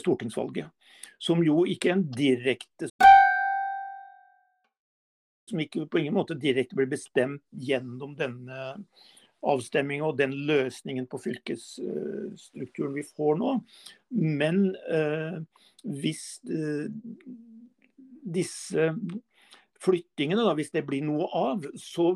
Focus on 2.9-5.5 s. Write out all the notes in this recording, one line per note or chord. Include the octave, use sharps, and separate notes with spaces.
F#5 G5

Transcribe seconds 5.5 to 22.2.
som ikke på ingen måte direkte blir bestemt gjennom denne avstemminga og den løsningen på fylkesstrukturen vi får nå. Men eh, hvis eh, disse flyttingene, da, hvis det blir noe av, så